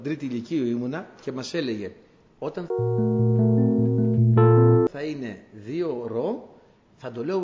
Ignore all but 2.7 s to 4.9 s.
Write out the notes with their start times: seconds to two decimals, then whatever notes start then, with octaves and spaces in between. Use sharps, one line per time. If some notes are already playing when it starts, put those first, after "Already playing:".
Already playing: F#4 A#4
2.78 A#2
2.98 A3
3.19 A#2
3.39 A3
3.58 C4
3.78 A#2
3.98 A3
4.17 A#2
4.36 A#2 F4 A4
4.57 C4